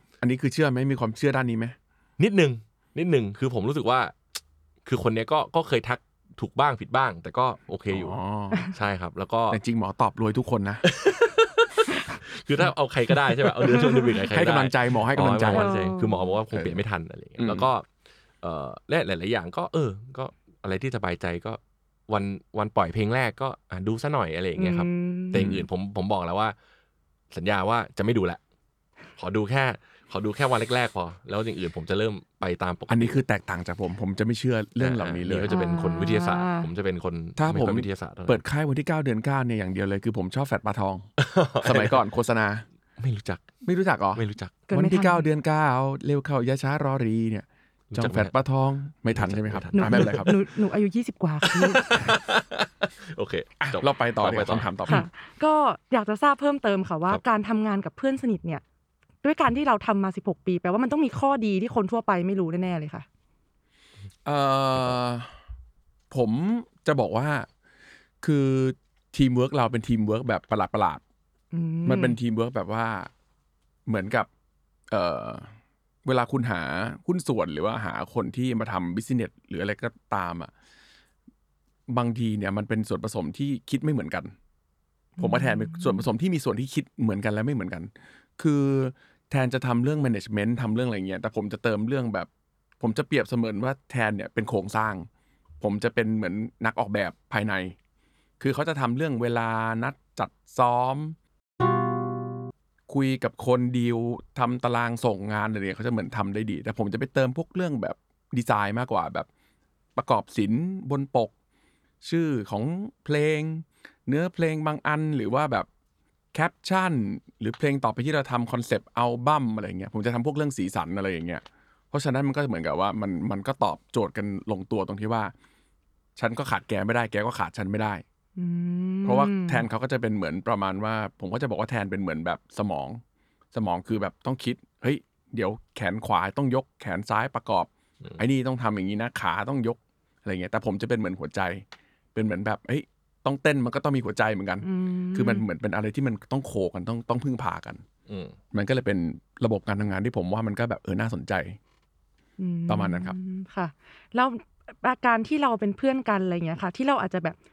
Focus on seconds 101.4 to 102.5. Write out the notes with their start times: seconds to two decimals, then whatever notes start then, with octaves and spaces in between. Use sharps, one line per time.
101.60 B2 G3 F4 F#4